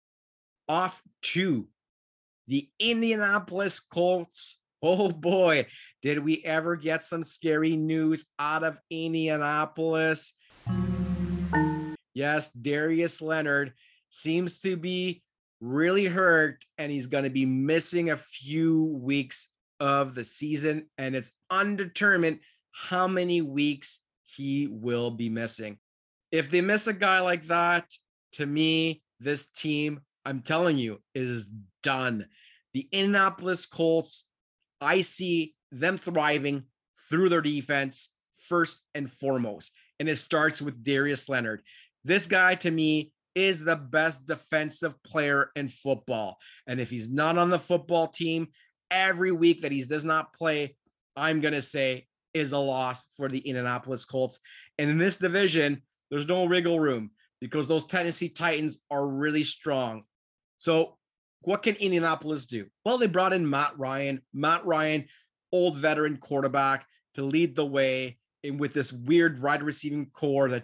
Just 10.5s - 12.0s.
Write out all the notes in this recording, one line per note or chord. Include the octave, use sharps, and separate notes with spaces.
D#2 A#2 F3 F#3
D#3 D#4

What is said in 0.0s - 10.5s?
Off to the Indianapolis Colts. Oh boy, did we ever get some scary news out of Indianapolis?